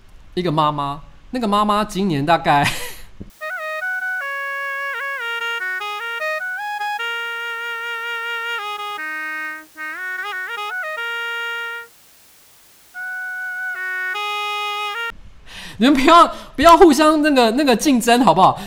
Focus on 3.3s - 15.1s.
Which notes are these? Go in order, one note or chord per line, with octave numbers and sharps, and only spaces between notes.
D#5
F#5
D#5
F#5
F#5
C#5
A#4
C#5
A#4
A#4
F#4
G#4
A#4
D#5
F#5
G#5
G#5
A#4
G#4
G#4
D#4
D#4
F#4
F#4
G#4
F#4
A#4
G#4
F#5
D#5
A#4
F#5
F#4
G#4
A#4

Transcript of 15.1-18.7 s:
你们不要不要互相那个那个竞争好不好？